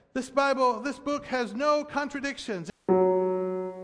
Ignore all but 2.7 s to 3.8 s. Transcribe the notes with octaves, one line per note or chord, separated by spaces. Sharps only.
F#3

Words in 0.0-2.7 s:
This Bible, this book has no contradictions.